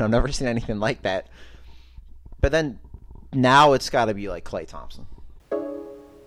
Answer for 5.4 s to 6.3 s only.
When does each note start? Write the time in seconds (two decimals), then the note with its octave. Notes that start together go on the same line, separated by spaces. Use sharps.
5.51 D4 E4 G#4 C#5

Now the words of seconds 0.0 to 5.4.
I've never seen anything like that. But then now it's got to be like Klay Thompson.